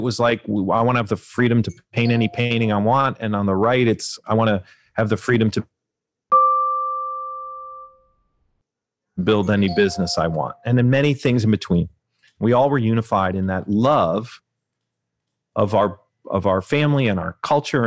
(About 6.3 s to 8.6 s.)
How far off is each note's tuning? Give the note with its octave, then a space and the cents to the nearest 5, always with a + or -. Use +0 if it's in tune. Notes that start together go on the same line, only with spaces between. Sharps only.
C5 +0 D6 +0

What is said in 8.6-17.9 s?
build any business I want. And then many things in between. We all were unified in that love of our, of our family and our culture.